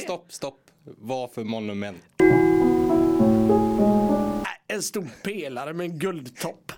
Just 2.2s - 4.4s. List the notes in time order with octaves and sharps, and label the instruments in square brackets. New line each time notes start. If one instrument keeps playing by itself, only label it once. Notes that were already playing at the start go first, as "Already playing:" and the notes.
Already playing: [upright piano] E3 [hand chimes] F#4
[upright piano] E3
B3
E4
A2
G#4
G#3
D4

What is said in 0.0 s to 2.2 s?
stopp, stopp. Vad för monument?